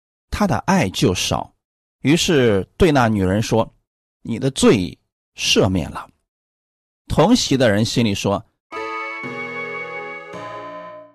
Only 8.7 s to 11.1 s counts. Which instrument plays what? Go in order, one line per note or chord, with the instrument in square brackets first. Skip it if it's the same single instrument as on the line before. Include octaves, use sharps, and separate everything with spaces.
[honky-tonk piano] E4 A4 [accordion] C#5 A5 B5 [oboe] C#6 [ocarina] D#6
[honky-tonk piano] B2 [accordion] E3 G#4 C#5 [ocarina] A#4
[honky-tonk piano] A#1 [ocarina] D#5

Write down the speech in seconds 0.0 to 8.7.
她的爱就少。于是对那女人说：“你的罪赦免了。”同席的人心里说